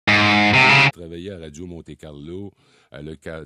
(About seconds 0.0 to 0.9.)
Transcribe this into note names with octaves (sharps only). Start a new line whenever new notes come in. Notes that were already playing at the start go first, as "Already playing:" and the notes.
G#2
C3
C#3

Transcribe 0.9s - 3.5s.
travaillé à Radio Monte Carlo. Elle a